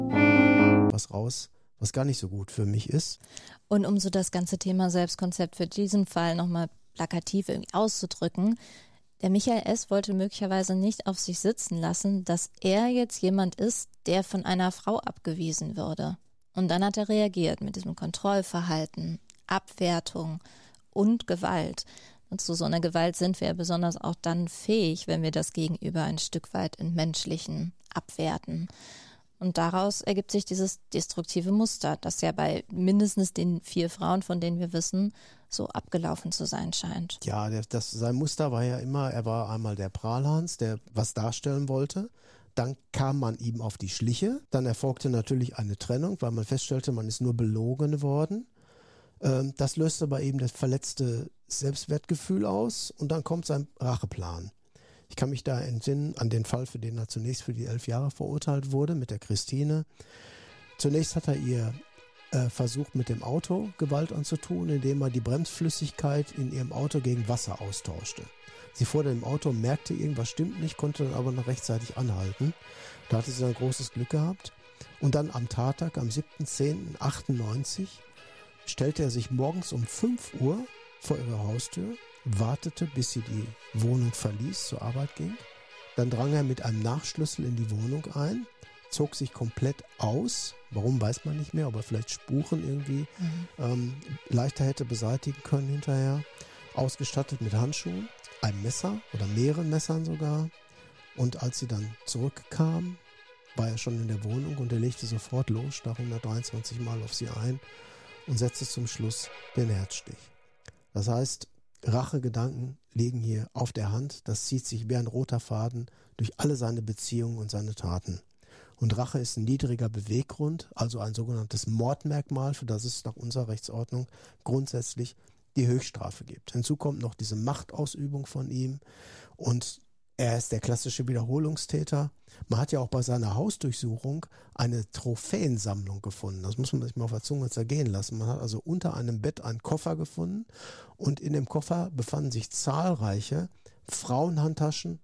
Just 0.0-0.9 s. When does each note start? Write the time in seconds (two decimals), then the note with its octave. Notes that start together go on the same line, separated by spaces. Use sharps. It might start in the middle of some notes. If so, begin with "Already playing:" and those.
Already playing: A#1 C4
0.13 G#2 D4
0.36 C4
0.59 G#2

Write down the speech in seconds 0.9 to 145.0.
was raus, was gar nicht so gut für mich ist. Und um so das ganze Thema Selbstkonzept für diesen Fall nochmal plakativ irgendwie auszudrücken, der Michael S. wollte möglicherweise nicht auf sich sitzen lassen, dass er jetzt jemand ist, der von einer Frau abgewiesen würde. Und dann hat er reagiert mit diesem Kontrollverhalten, Abwertung und Gewalt. Und zu so einer Gewalt sind wir besonders auch dann fähig, wenn wir das Gegenüber ein Stück weit entmenschlichen, abwerten. Und daraus ergibt sich dieses destruktive Muster, das ja bei mindestens den vier Frauen, von denen wir wissen, so abgelaufen zu sein scheint. Ja, das, sein Muster war ja immer, er war einmal der Prahlhans, der was darstellen wollte. Dann kam man ihm auf die Schliche. Dann erfolgte natürlich eine Trennung, weil man feststellte, man ist nur belogen worden. Ähm, das löst aber eben das verletzte Selbstwertgefühl aus und dann kommt sein Racheplan. Ich kann mich da entsinnen an den Fall, für den er zunächst für die elf Jahre verurteilt wurde, mit der Christine. Zunächst hat er ihr äh, versucht, mit dem Auto Gewalt anzutun, indem er die Bremsflüssigkeit in ihrem Auto gegen Wasser austauschte. Sie fuhr dann im Auto, merkte, irgendwas stimmt nicht, konnte dann aber noch rechtzeitig anhalten. Da hatte sie dann großes Glück gehabt. Und dann am Tattag, am 7.10.98, stellte er sich morgens um 5 Uhr vor ihrer Haustür, wartete, bis sie die Wohnung verließ, zur Arbeit ging. Dann drang er mit einem Nachschlüssel in die Wohnung ein, zog sich komplett aus. Warum weiß man nicht mehr, aber vielleicht Spuren irgendwie mhm. ähm, leichter hätte beseitigen können hinterher. Ausgestattet mit Handschuhen, einem Messer oder mehreren Messern sogar. Und als sie dann zurückkam, war er schon in der Wohnung und er legte sofort los, stach 123 Mal auf sie ein und setzte zum Schluss den Herzstich. Das heißt, Rachegedanken liegen hier auf der Hand. Das zieht sich wie ein roter Faden durch alle seine Beziehungen und seine Taten. Und Rache ist ein niedriger Beweggrund, also ein sogenanntes Mordmerkmal, für das es nach unserer Rechtsordnung grundsätzlich die Höchststrafe gibt. Hinzu kommt noch diese Machtausübung von ihm und er ist der klassische Wiederholungstäter. Man hat ja auch bei seiner Hausdurchsuchung eine Trophäensammlung gefunden. Das muss man sich mal auf der Zunge zergehen lassen. Man hat also unter einem Bett einen Koffer gefunden und in dem Koffer befanden sich zahlreiche Frauenhandtaschen